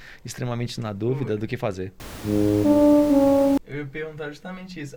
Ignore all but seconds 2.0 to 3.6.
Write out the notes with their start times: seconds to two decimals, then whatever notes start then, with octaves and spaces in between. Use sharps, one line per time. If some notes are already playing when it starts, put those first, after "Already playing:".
2.25 G#2
2.65 D4
3.10 C#4